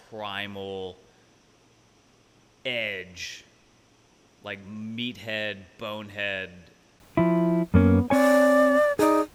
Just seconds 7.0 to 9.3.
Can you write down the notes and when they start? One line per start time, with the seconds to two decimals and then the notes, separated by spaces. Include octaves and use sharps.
7.17 F3 E4
7.74 F#2 A#3 B3 C#4
8.10 C4 C#5 D5 G#5
8.99 D#4 G#4 D5